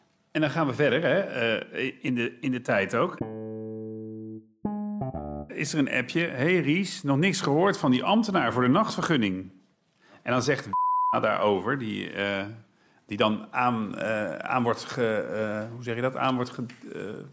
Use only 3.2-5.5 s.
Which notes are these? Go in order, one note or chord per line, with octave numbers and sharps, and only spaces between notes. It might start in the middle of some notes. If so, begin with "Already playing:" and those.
A2
G#3
C3
D2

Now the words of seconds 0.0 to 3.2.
En dan gaan we verder, hè. Uh, in, de, in de tijd ook.